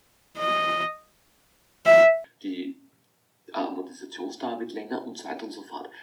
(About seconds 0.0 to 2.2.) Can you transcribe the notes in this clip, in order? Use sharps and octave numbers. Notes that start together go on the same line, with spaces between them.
D#5
E5